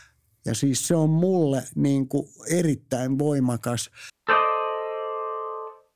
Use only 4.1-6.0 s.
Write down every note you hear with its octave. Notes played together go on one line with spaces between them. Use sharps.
A4 C5 D5 D#5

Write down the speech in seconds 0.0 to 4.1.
Ja siis se on mulle niin kuin erittäin voimakas